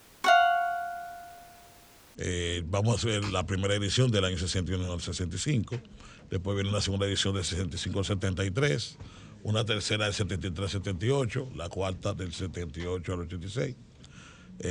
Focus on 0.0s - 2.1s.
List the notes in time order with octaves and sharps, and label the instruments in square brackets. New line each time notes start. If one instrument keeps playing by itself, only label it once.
[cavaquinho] F5 F#5 C#6